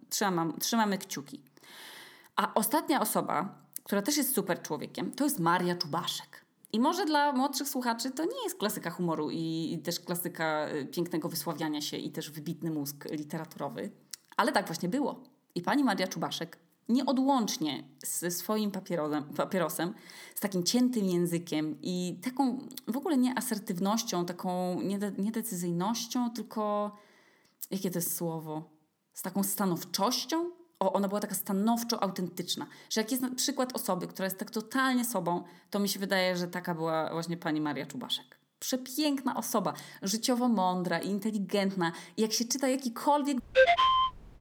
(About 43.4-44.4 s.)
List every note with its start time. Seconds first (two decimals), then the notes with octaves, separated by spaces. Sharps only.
43.56 C5
43.66 F5
43.77 C6